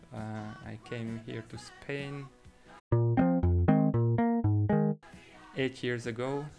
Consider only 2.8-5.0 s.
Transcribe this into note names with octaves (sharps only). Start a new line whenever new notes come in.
A#2
F3 G#3 C4
F2
D#3 G#3 C4
A#2
A#3
G#2
D#3 G#3